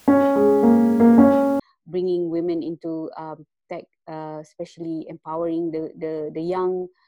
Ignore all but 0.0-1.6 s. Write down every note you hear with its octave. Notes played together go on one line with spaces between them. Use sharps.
C#4
G#3
A#3
A#3
C#4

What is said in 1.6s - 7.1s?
bringing women into um, tech, especially empowering the the the young